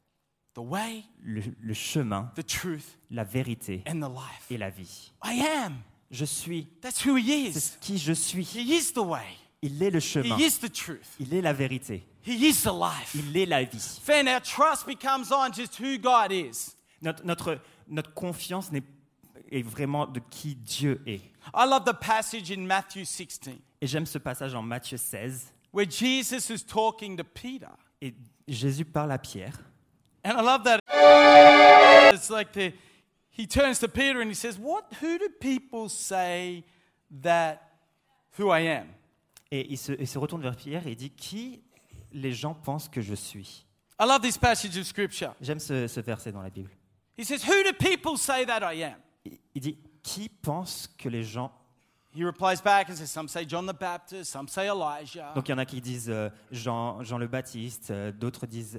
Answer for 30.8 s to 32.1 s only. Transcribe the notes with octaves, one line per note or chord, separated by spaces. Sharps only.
D4 G#4 D5 F#5
C#5 E5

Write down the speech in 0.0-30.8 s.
the way, le, le chemin, the truth, la vérité and the life. et la vie. I am. Je suis. That's who He C'est is. ce qui je suis. He is the way. Il est le chemin. He is the truth. Il est la vérité. He is the life. Il est la vie. Friend, our trust becomes on just who God is. Notre, notre, notre confiance n'est est vraiment de qui Dieu est. I love the passage in Matthew 16 Et j'aime ce passage en Matthieu 16. where Jesus is talking to Peter. Et Jésus parle à Pierre. And I love that.